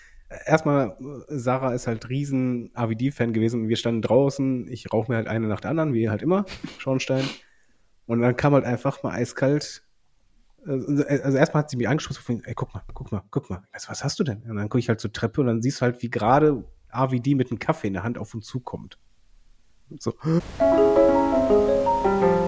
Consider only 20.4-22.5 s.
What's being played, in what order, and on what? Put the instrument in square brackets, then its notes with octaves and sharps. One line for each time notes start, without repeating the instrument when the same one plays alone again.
[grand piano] C#4 [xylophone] E5
[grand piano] E4
[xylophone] G#4
[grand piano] C#4
[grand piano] E4 [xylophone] C#5
[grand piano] C#4
[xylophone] A#5
[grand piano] C4 [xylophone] E5
[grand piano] G#3 [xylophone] G#4
[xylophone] C#5
A#5
[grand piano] G3 [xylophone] G5
[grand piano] F3 [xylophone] G4